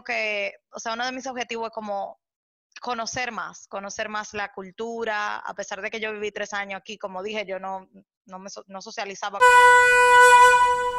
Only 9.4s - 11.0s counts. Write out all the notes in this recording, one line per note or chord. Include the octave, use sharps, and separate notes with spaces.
B4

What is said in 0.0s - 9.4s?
que, o sea, uno de mis objetivos es como conocer más, conocer más la cultura, a pesar de que yo viví tres años aquí, como dije, yo no, no, me, no socializaba